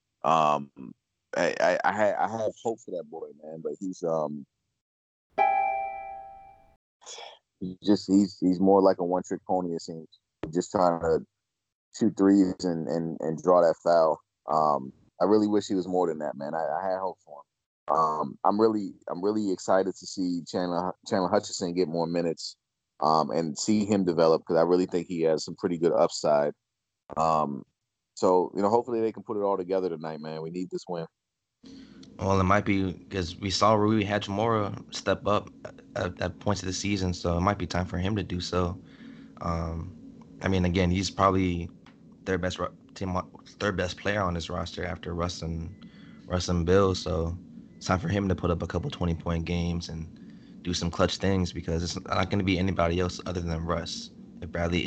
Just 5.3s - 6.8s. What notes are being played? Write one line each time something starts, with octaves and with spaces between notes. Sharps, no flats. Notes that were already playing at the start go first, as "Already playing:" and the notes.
E5 G5 G#5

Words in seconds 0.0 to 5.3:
Um, I I, I, have, hope for that boy, man, but he's um